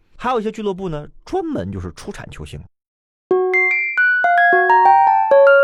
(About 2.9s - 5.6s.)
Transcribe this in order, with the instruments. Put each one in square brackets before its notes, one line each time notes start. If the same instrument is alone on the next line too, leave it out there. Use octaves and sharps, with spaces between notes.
[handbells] F#4
C7
D7
F#6
F5
G#6
F#4
A#5
G5
A5
C#5
F6